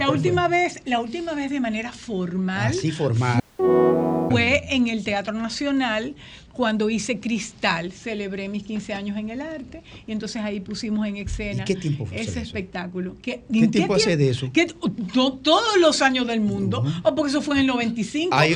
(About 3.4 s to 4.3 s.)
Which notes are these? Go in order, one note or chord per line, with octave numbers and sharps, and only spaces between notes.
F#2 E3 B3 F#4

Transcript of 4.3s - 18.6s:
fue en el Teatro Nacional cuando hice Cristal, celebré mis 15 años en el arte y entonces ahí pusimos en escena ¿Y qué tiempo fue ese eso? espectáculo. ¿Qué, ¿Qué tiempo hace de eso? ¿Qué- to- todos los años del mundo, o porque eso fue en el 95, Ay,